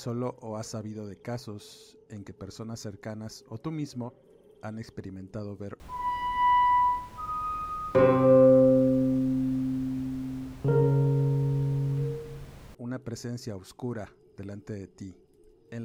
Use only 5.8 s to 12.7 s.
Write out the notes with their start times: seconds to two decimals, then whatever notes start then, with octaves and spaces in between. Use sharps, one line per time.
5.91 B5
7.18 D#6
7.95 C3 C4
10.64 C#3 A#4